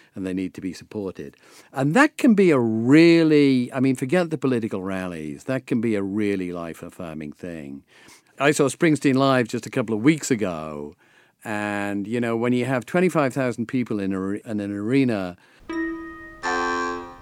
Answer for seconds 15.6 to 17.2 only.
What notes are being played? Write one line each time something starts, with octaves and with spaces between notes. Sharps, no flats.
E4 D#5 A#6
F2 F#5 G5 A5 A6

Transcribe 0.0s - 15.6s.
and they need to be supported. And that can be a really, I mean, forget the political rallies, that can be a really life affirming thing. I saw Springsteen live just a couple of weeks ago. And, you know, when you have 25,000 people in, a, in an arena